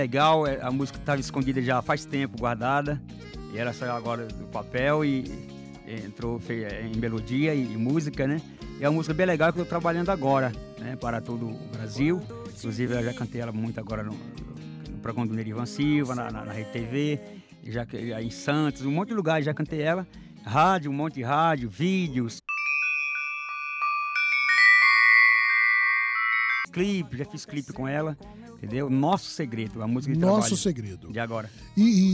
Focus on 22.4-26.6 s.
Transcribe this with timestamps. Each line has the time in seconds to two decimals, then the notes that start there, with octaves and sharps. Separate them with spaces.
22.49 D6 E7
22.58 D7
22.66 D#7
22.82 F#6 D#7
23.15 F#6
23.49 D6
23.82 D6
24.16 F#6 D7
24.32 C#7
24.48 F#6 A#6
24.58 B6
24.66 A#6
24.82 C#6 C7
25.16 C#6
25.50 G6
25.82 C#6
26.15 E6
26.32 C#7
26.49 G6 C7